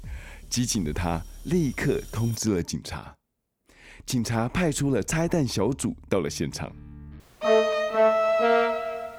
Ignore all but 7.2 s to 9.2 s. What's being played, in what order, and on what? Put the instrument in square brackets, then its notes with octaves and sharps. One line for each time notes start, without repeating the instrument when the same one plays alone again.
[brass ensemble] A3 [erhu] D#5
[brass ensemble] A3 [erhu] E5
[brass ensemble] A#3